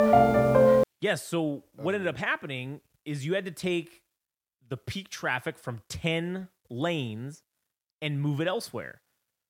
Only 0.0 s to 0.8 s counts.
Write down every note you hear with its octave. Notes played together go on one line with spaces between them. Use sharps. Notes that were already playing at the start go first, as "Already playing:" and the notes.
Already playing: A3 D5
C2 F5
C3 D5
A3 C5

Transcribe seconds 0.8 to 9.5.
Yes. So what ended up happening is you had to take the peak traffic from 10 lanes and move it elsewhere